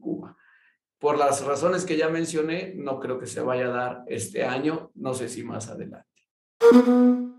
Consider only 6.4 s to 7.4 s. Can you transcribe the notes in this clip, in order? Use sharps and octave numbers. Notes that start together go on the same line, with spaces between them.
A#4
B3
B3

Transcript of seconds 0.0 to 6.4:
Cuba. Por las razones que ya mencioné, no creo que se vaya a dar este año, no sé si más adelante.